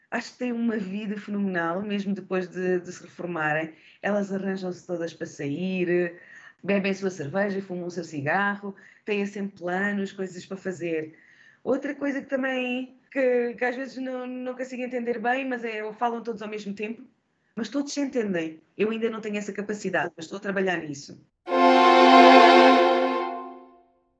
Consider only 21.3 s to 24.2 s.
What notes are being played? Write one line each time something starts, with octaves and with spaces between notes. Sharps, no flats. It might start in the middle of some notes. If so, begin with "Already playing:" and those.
C4 F4 F#4 A4 A#4 C5